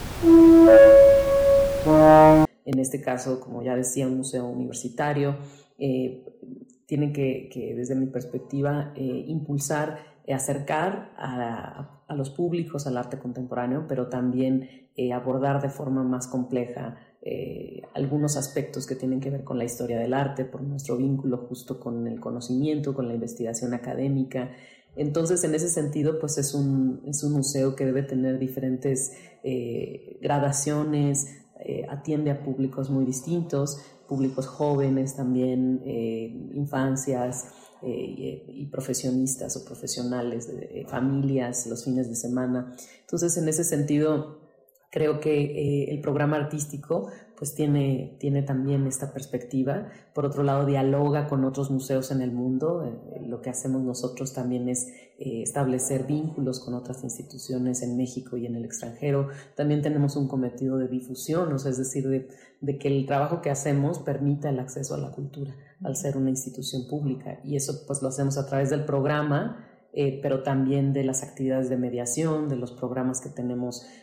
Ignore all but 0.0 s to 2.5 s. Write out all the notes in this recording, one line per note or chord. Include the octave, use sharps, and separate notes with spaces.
E4
C#5
D#3